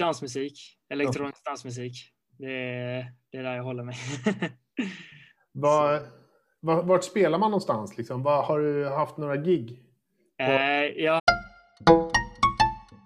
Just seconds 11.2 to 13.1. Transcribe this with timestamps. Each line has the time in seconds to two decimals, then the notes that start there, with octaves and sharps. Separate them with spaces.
11.28 F5
11.87 E3
12.15 A#5
12.43 C#6
12.60 A5